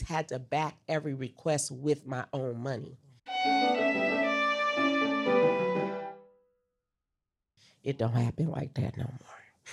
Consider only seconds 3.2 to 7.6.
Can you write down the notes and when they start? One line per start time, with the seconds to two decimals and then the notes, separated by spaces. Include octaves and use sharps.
3.29 F#5
3.45 A3 C#4
3.61 B3 D4
3.78 A3 C#4 E5
3.94 G3 B3
4.07 D4
4.11 A3 C#4
4.27 D5
4.76 C#4 E4
5.01 A3 C#4
5.26 G3 B3 B4
5.42 E3 G3
5.59 F#3
5.75 E3 G3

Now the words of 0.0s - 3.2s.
had to back every request with my own money.